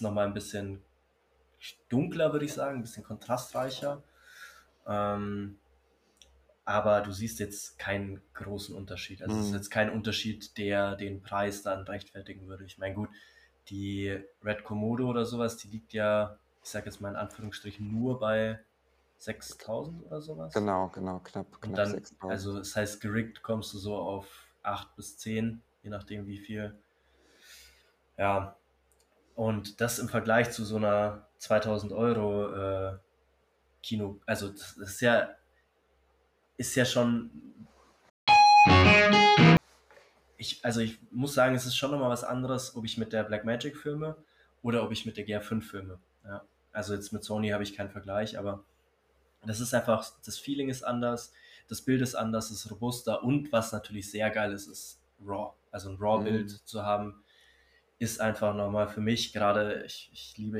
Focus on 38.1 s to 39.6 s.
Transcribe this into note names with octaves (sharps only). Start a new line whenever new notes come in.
G#5
F#2 F#4
G#3
G#4
E3 A#3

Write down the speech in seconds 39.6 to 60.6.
ich, also ich muss sagen, es ist schon nochmal was anderes, ob ich mit der Blackmagic filme oder ob ich mit der GR5 filme. Ja. Also jetzt mit Sony habe ich keinen Vergleich, aber das ist einfach, das Feeling ist anders, das Bild ist anders, es ist robuster und was natürlich sehr geil ist, ist RAW. Also ein RAW-Bild Mhm. zu haben, ist einfach nochmal für mich, gerade ich, ich liebe